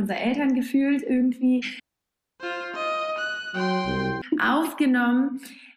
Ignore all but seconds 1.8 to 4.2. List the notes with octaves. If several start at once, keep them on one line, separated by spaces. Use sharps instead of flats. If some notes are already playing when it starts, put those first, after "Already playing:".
F4 C5
D#5
F#6
F#3 G5 C6
C2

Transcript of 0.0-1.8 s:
unserer Eltern gefühlt irgendwie